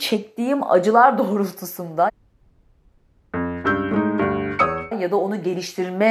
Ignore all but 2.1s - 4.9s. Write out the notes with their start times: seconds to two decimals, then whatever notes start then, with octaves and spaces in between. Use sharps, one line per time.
3.34 F2
3.64 C#2 G2 E6 G6
3.91 A2 G#3 D#4
4.19 D2 G2
4.59 E2 C#5 D#6 E6 C#7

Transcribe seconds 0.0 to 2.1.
çektiğim acılar doğrultusunda